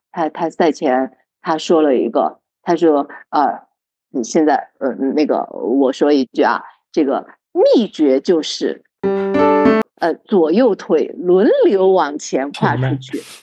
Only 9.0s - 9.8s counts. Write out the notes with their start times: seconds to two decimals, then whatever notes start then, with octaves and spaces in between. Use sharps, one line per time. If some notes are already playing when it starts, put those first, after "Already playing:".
9.03 G3
9.34 D4 A4
9.65 A3